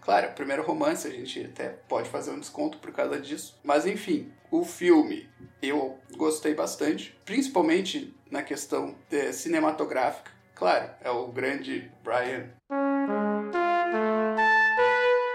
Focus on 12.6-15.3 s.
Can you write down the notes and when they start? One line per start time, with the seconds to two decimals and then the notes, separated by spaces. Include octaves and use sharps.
12.71 C#4
13.08 G#3
13.54 F4
13.93 A3
14.38 A5
14.78 B4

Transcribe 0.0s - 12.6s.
Claro, é primeiro romance, a gente até pode fazer um desconto por causa disso. Mas enfim, o filme eu gostei bastante, principalmente na questão de, cinematográfica. Claro, é o grande Brian